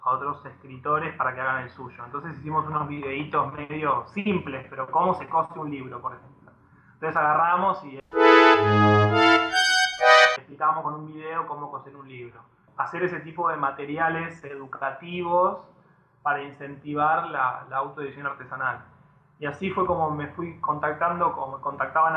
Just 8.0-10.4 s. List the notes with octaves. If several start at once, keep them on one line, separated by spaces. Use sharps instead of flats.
E4 G#4 A4 B4
G#2 G#4
E4 A4 F5
F#5 G6
B4 D5 D#5 F#5 G5